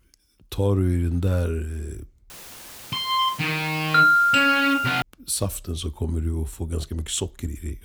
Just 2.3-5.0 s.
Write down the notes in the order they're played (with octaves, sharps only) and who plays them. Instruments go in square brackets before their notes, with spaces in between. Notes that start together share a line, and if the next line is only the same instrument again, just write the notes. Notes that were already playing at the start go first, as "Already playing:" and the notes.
[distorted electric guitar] C6
D#3
[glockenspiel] F6
[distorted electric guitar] C#4 [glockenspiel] F7
[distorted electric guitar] C3 F#5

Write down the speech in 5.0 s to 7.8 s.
saften så kommer du att få ganska mycket socker i dig.